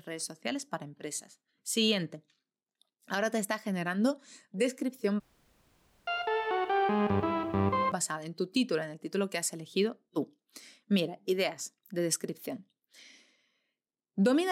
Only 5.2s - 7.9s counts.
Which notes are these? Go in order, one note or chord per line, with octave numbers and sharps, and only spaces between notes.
F5
A4
F#4
G4
G#3
G2
E4
G2
C5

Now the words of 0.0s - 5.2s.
redes sociales para empresas. Siguiente. Ahora te está generando descripción